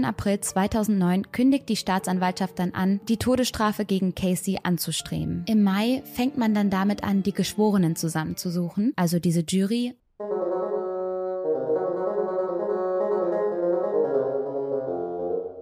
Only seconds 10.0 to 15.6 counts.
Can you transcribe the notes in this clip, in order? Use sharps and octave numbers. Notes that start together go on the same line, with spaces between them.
G#3
F#3
F3
F#3
G#3
F#3
D#3
C3
D#3
F#3
F3
F#3
G#3
F#3
F#3
F#3
F3
G#3
F#3
G#3
F#3
F3
G#3
F3
F3
F#3
G#3
D#3
C#3
C3
C#3
C3
C#3
C#3
C3
F2
F2
F#2